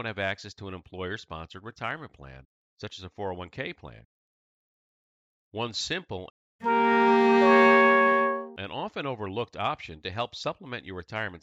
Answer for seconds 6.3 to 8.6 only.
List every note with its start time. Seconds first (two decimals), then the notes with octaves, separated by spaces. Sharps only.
6.65 A#3 G4 A#4
7.43 C#5